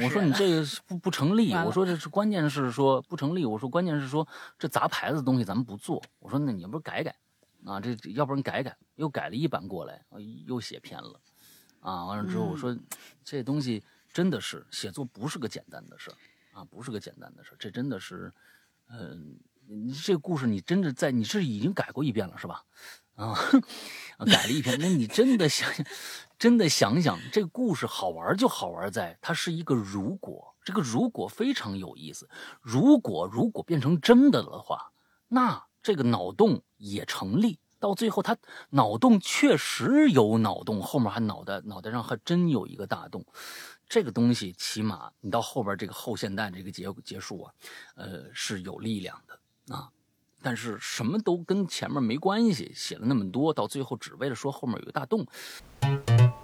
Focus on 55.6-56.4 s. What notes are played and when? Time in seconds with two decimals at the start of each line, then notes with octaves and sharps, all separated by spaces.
55.82 C#3
56.08 A#2
56.18 B2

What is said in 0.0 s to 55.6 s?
我说你这个不不成立。我说这是关键是说不成立。我说关键是说这砸牌子的东西咱们不做。我说那你要不是改改啊？这这要不然改改，又改了一版过来，啊又写偏了啊！完了之后我说、这东西真的是写作不是个简单的事儿啊，不是个简单的事儿。这真的是，嗯、你这个故事你真的在你是已经改过一遍了是吧？啊，改了一篇。那你真的想想，真的想想，这个故事好玩就好玩在它是一个如果，这个如果非常有意思。如果如果变成真的的话，那这个脑洞也成立。到最后，他脑洞确实有脑洞，后面还脑袋脑袋上还真有一个大洞。这个东西起码你到后边这个后现代这个结结束啊，呃是有力量的啊。但是什么都跟前面没关系，写了那么多，到最后只为了说后面有个大洞，